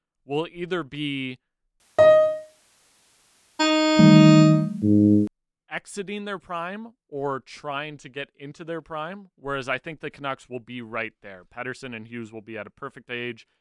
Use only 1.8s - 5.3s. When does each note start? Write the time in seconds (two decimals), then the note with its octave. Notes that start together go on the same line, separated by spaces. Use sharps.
1.99 D#5
3.60 D#4
3.99 D#3 E3 G3 A3
4.82 G#2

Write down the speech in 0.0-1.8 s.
will either be